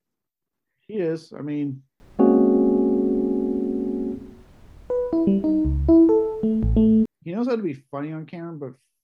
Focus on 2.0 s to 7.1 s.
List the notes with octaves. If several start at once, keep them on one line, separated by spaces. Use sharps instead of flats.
G#3 A#3 C4 C#4 F#4 G#4
B4
E4
G3
D#4
C#2
E4
A4
A3
A1
A3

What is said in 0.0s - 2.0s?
He is. I mean,